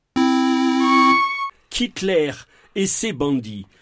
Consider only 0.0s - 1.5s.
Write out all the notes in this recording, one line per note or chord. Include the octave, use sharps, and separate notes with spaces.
C4 E4
C#6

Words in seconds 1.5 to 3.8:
qu'Hitler et ses bandits